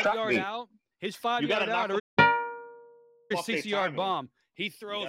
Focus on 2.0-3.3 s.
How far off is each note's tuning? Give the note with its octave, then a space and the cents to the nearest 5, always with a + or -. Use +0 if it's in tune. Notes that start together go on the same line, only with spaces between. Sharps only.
A#4 +25 D5 +0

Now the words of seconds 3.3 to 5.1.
his off 60 yard timing. bomb. He throws